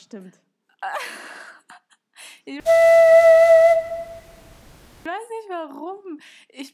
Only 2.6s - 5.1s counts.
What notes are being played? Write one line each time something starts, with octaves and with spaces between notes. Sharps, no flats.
E5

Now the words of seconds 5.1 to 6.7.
weiß nicht warum. Ich